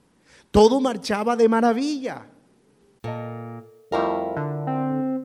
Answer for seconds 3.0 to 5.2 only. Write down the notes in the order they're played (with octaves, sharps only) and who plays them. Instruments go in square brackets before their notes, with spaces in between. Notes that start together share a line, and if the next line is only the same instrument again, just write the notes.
[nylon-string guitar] A#2 [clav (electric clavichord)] A4 A#4 D#5
[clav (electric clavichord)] F2 G3 A3 [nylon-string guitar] E4 F4 A#4
[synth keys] D3 [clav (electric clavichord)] D4
[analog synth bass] C4